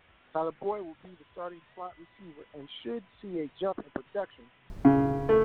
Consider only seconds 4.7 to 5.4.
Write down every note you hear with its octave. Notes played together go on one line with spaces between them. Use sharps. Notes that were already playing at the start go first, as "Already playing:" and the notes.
C#3
A3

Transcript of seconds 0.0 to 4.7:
Tyler Boyd will be the starting slot receiver and should see a jump in production